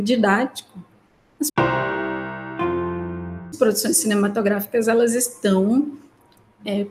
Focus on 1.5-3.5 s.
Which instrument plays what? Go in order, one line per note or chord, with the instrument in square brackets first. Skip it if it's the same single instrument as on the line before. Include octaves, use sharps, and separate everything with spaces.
[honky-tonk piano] C2 [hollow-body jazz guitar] G4 C5
[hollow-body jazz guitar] F2 F3 F4